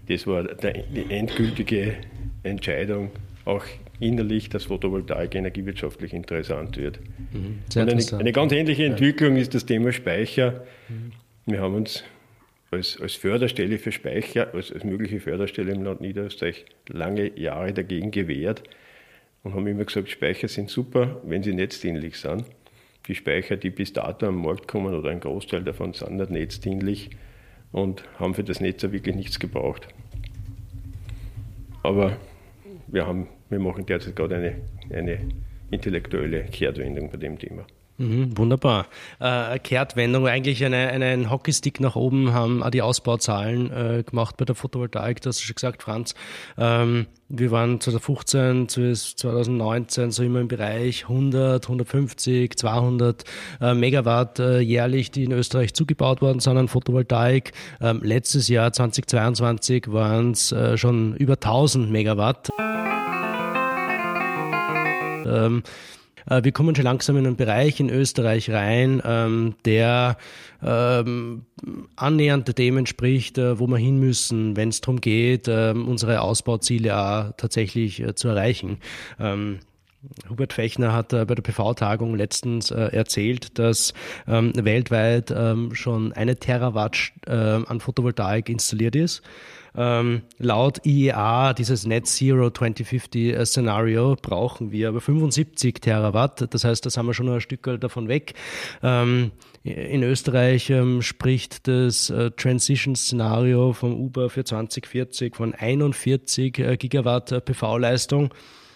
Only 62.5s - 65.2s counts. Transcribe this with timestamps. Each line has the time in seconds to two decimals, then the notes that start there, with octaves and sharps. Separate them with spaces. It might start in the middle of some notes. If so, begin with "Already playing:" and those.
Already playing: G#4
62.59 A3
62.75 F3
62.86 G4
62.91 C4 G#4
63.07 F3
63.12 F#4
63.23 A3
63.34 B4
63.39 F3
63.55 C4 C5
63.71 F3
63.77 F#4
63.87 A3 F#4
63.99 F4
64.04 F3
64.15 F4
64.20 C4 F#4
64.36 D#3
64.52 G#3 F4
64.69 D#3
64.75 F4
64.85 C4 F#4
65.01 D#3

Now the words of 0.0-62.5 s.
Das war die endgültige Entscheidung, auch innerlich, dass Photovoltaik energiewirtschaftlich interessant wird. Mhm. Eine, eine, ganz ähnliche Entwicklung ist das Thema Speicher. Mhm. Wir haben uns als, als Förderstelle für Speicher, als, als mögliche Förderstelle im Land Niederösterreich lange Jahre dagegen gewehrt und haben immer gesagt, Speicher sind super, wenn sie netzdienlich sind. Die Speicher, die bis dato am Markt kommen oder ein Großteil davon sind nicht netzdienlich und haben für das Netz auch wirklich nichts gebraucht. Aber wir, haben, wir machen derzeit gerade eine, eine intellektuelle Kehrtwendung bei dem Thema. Mhm, wunderbar. Äh, Kehrtwendung, eigentlich eine, einen Hockeystick nach oben haben auch die Ausbauzahlen äh, gemacht bei der Photovoltaik. Das hast du schon gesagt, Franz. Ähm, wir waren 2015 bis 2019 so immer im Bereich 100, 150, 200 äh, Megawatt äh, jährlich, die in Österreich zugebaut worden sind an Photovoltaik. Ähm, letztes Jahr 2022 waren es äh, schon über 1000 Megawatt.